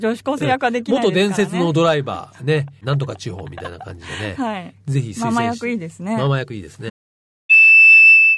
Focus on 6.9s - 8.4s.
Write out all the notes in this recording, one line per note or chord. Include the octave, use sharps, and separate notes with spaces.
E7